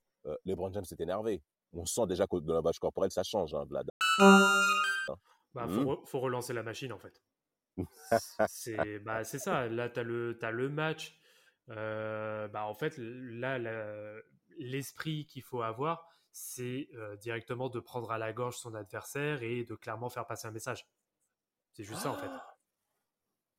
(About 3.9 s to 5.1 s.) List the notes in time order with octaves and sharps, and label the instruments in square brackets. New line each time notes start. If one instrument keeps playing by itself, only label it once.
[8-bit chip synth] E6 F#6
[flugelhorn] G3 [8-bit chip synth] D#6 F6
[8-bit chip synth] G6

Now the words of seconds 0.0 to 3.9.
Euh, LeBron James s'est énervé. On sent déjà que dans la vache corporelle, ça change, hein, Vlad.